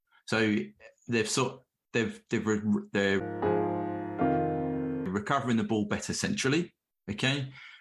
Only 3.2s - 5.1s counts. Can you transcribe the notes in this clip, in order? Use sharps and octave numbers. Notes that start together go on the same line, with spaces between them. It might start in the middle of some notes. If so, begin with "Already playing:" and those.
Already playing: G#2 F3 A#4
G#2 F3 G#4
F2 C3 D#3 F4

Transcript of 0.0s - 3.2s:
So they've sort they've they've re- they're